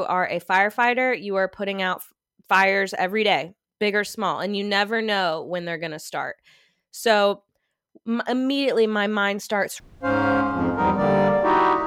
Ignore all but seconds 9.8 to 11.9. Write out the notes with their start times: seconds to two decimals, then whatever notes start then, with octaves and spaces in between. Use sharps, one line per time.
10.03 G#2 C#4 C5 F5
10.53 F2 G#2 F3
10.77 E2 G3 B3 D#4 A#4
10.97 D3 G3 A#3 D5
11.43 D#4 E4 F#4 G4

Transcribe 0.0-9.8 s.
are a firefighter, you are putting out fires every day, big or small, and you never know when they're going to start. So m- immediately my mind starts